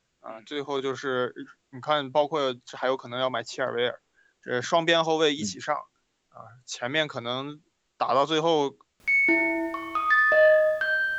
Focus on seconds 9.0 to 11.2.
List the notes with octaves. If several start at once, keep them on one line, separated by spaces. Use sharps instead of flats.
C#7
E4
C#6
D#6
A6
D#5
G6